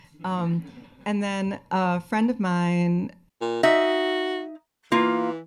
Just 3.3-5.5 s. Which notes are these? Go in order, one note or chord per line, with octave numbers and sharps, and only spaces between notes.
A#2
D#4 F#4 E5
E3 A#3 F4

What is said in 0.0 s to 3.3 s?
Um, and then a friend of mine,